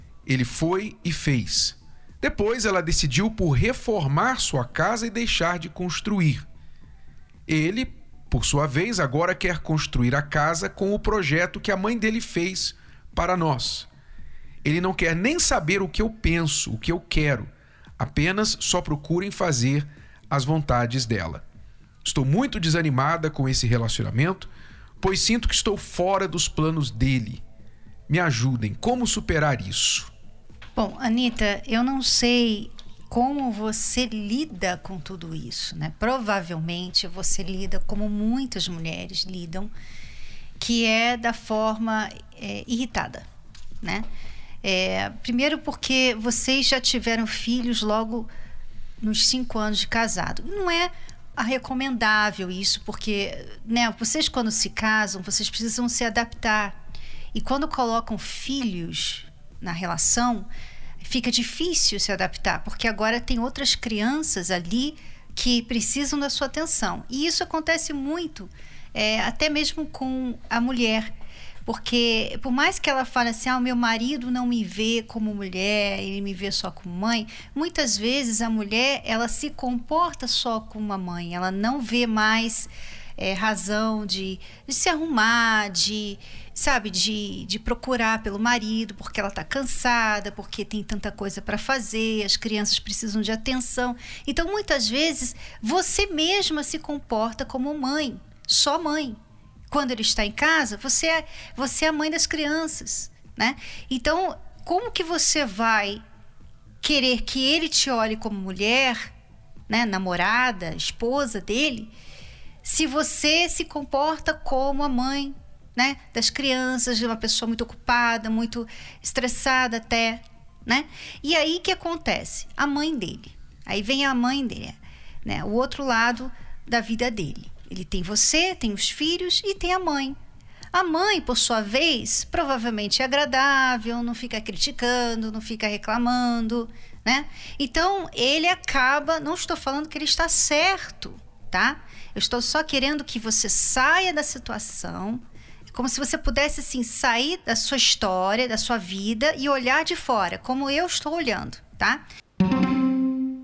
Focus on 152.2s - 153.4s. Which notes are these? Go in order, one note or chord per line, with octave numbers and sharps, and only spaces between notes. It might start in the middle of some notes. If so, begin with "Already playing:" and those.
F#3
C4
C4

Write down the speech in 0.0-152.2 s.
ele foi e fez. Depois ela decidiu por reformar sua casa e deixar de construir. Ele por sua vez, agora quer construir a casa com o projeto que a mãe dele fez para nós. Ele não quer nem saber o que eu penso, o que eu quero, apenas só procurem fazer as vontades dela. Estou muito desanimada com esse relacionamento, pois sinto que estou fora dos planos dele. Me ajudem, como superar isso? Bom, Anitta, eu não sei como você lida com tudo isso, né? Provavelmente você lida como muitas mulheres lidam, que é da forma é, irritada, né? É, primeiro porque vocês já tiveram filhos logo nos cinco anos de casado. Não é recomendável isso, porque né, vocês quando se casam, vocês precisam se adaptar. E quando colocam filhos na relação, fica difícil se adaptar, porque agora tem outras crianças ali que precisam da sua atenção. E isso acontece muito, é, até mesmo com a mulher. Porque por mais que ela fale assim, ah, meu marido não me vê como mulher, ele me vê só como mãe, muitas vezes a mulher ela se comporta só como uma mãe, ela não vê mais é, razão de, de, se arrumar, de, sabe, de, de procurar pelo marido, porque ela está cansada, porque tem tanta coisa para fazer, as crianças precisam de atenção. Então, muitas vezes, você mesma se comporta como mãe, só mãe. Quando ele está em casa, você é, você é a mãe das crianças, né? Então, como que você vai querer que ele te olhe como mulher, né, namorada, esposa dele, se você se comporta como a mãe né, das crianças, de uma pessoa muito ocupada, muito estressada até, né? E aí que acontece? A mãe dele. Aí vem a mãe dele, né? O outro lado da vida dele. Ele tem você, tem os filhos e tem a mãe. A mãe, por sua vez, provavelmente é agradável, não fica criticando, não fica reclamando, né? Então, ele acaba, não estou falando que ele está certo, tá? Eu estou só querendo que você saia da situação, como se você pudesse assim sair da sua história, da sua vida e olhar de fora, como eu estou olhando, tá?